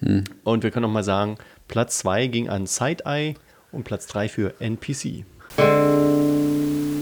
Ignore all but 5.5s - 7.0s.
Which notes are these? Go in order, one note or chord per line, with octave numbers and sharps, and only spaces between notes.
D3 G#3 C4